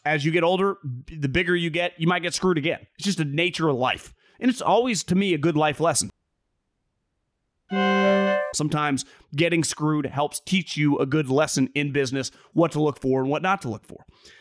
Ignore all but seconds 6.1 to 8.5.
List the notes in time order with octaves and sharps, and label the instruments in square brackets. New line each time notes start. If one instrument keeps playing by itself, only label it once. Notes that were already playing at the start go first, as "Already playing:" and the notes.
[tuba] G3 [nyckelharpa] C5 F#5
[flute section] D5